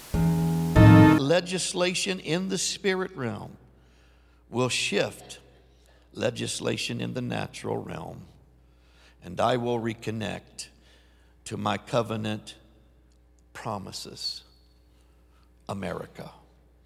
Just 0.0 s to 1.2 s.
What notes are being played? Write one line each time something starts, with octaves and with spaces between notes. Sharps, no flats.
E2 D4
F2 A2 D#3 G3 D#4 A4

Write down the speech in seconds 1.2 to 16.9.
legislation in the spirit realm will shift legislation in the natural realm. And I will reconnect to my covenant promises. America.